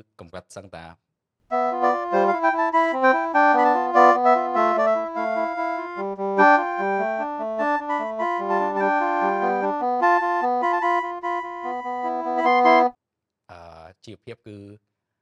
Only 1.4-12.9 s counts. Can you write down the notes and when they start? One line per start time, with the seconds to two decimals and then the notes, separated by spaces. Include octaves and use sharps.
1.51 B3 E5
1.72 F4
1.82 D5
1.92 F4
2.12 G3 C5
2.28 F5
2.33 E4
2.43 G5
2.53 E4
2.58 A5
2.73 E4 B5
2.93 C4
3.03 G5
3.13 E4
3.34 D4 G5
3.54 B3 B5
3.65 A5
3.74 F4
3.95 B3 D5
4.14 B3
4.25 E5
4.35 F4
4.55 A3 E5
4.76 A3 D5
4.86 E5
4.95 E4
5.16 A3 F5
5.36 E4
5.57 E4
5.77 F4
5.97 G3
6.17 G3
6.38 D4 G5
6.57 F4
6.78 G3
6.98 A3
7.19 D4
7.39 A3
7.59 D4 A5
7.80 D4
7.89 B5
7.99 A3
8.19 F4 B5
8.39 G3
8.50 A5
8.60 D4
8.76 A5
8.80 D4 G5
9.00 F4
9.21 G3
9.42 B3
9.62 D4
9.81 B3
10.01 F4 A5
10.21 F4
10.42 B3
10.62 F4 B5
10.73 A5
10.82 F4 B5
11.03 F4
11.23 F4 B5
11.43 F4
11.64 B3
11.84 B3
12.04 E4
12.25 B3
12.38 B5
12.44 B3 C6
12.65 E4 C6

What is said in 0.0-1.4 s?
កម្រិតសឹងតា